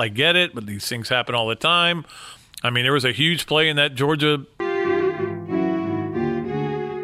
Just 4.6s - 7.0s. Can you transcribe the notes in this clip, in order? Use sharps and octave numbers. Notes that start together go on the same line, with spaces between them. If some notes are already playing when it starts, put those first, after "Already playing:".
Already playing: F4 G4
F#2 D#3
G#2 E3
F#2 C#3 E3 E4 F#4
G#2 D#3
D#2 D3 F4 G4
D2 D3 F#4 G#4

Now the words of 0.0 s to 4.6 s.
I get it, but these things happen all the time. I mean, there was a huge play in that Georgia